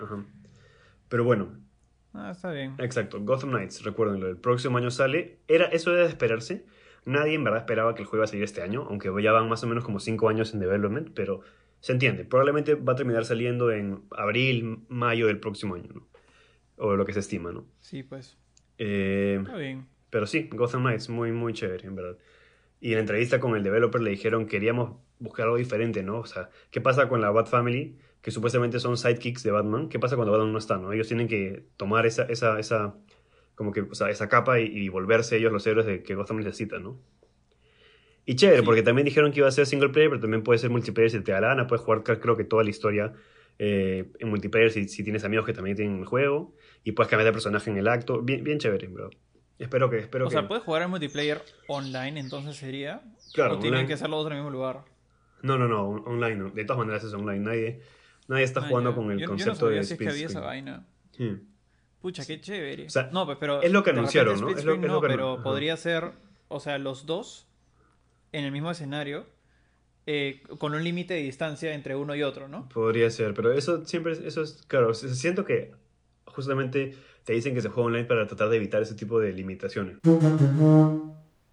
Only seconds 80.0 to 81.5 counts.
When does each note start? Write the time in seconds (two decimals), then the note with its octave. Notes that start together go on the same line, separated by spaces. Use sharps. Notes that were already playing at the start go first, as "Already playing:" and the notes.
80.04 E3
80.20 D#3
80.38 C#3
80.55 D#3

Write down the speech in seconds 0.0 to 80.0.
ajá. Pero bueno, Ah, está bien. Exacto, Gotham Knights, recuérdenlo, el próximo año sale. Era, eso era de esperarse. Nadie en verdad esperaba que el juego iba a salir este año, aunque ya van más o menos como 5 años en development, pero se entiende. Probablemente va a terminar saliendo en abril, mayo del próximo año, ¿no? O lo que se estima, ¿no? Sí, pues. Eh, Está bien. pero sí, Gotham Knights, muy, muy chévere, en verdad. Y en la entrevista con el developer le dijeron queríamos buscar algo diferente, ¿no? O sea, ¿qué pasa con la Bat Family? Que supuestamente son sidekicks de Batman. ¿Qué pasa cuando Batman no está, no? Ellos tienen que tomar esa, esa, esa, como que, o sea, esa capa y, y volverse ellos los héroes de que Gotham necesita, ¿no? Y chévere, Sí. porque también dijeron que iba a ser single player, pero también puede ser multiplayer si te da la gana. Puedes jugar, creo que toda la historia eh, en multiplayer si, si tienes amigos que también tienen el juego. Y puedes cambiar de personaje en el acto. Bien, bien chévere, bro. Espero que, espero O que... sea, puedes jugar en multiplayer online, entonces sería. Claro, o tienen que hacerlo otro en el mismo lugar. No, no, no, on- online. no. De todas maneras es online. Nadie, nadie está Ah, jugando ya. con el yo, yo concepto no sabía de si es que había esa vaina. Hmm. Pucha, qué chévere. O sea, no, pues, pero es lo que anunciaron, ¿no? Es lo- es lo no, que pero ajá. podría ser, o sea, los dos en el mismo escenario, eh, con un límite de distancia entre uno y otro, ¿no? Podría ser, pero eso siempre, es- eso es, claro, siento que justamente te dicen que se juega online para tratar de evitar ese tipo de limitaciones,